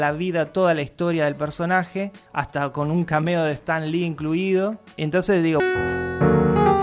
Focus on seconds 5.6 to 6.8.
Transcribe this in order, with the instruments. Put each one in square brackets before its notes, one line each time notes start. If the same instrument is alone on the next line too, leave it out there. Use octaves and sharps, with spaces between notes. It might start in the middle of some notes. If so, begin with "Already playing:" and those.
Already playing: [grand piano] F#4
F1
D#2 D3 F#3 A#3
G#4
G4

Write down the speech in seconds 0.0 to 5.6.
la vida, toda la historia del personaje, hasta con un cameo de Stan Lee incluido. Entonces digo,